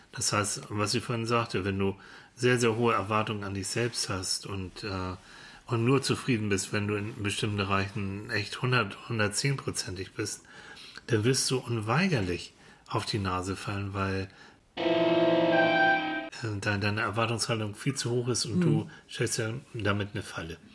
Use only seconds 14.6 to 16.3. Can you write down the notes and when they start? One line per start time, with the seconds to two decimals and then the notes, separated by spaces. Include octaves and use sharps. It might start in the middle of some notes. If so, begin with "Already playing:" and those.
14.78 A#2 E3 F3 D#4 E5
15.53 G5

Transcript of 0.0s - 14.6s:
Das heißt, was ich vorhin sagte, wenn du sehr, sehr hohe Erwartungen an dich selbst hast und, äh, und nur zufrieden bist, wenn du in bestimmten Bereichen echt 100, 110-prozentig bist, dann wirst du unweigerlich auf die Nase fallen, weil